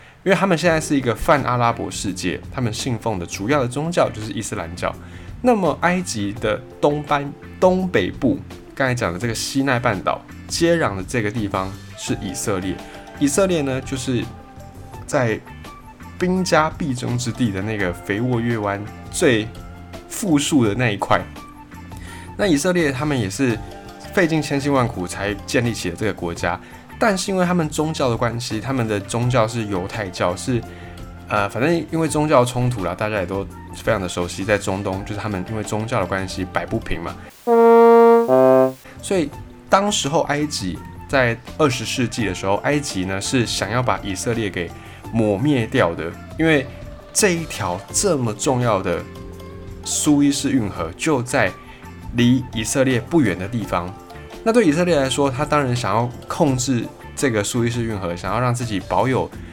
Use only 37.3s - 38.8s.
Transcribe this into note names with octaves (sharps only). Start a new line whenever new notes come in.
A#3
C3